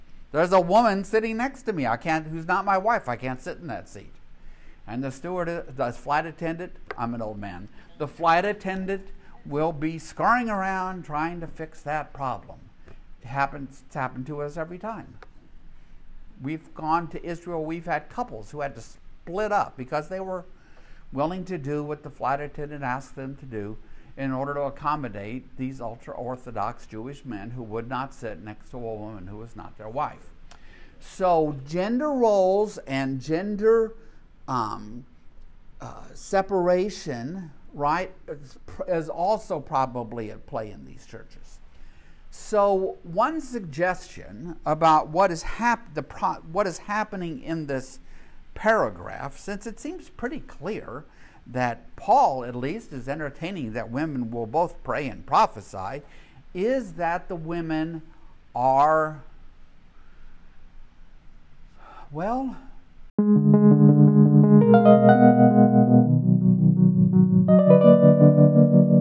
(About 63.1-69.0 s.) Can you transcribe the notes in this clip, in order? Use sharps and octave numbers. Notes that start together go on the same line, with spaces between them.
G#3
D3
G#3
D3
D3
G#3
D3
G#3
B2 A#4
F5
G#3
D#5
B2
F#5
B3
B2
G#3
B2
B2
D#3
F#3
F#3
D#3
F#3
G#2
F#3
G#2
F#3 D#5
D5
D3 B4
A#3 D5
D3
D3
D3
A#3
F#3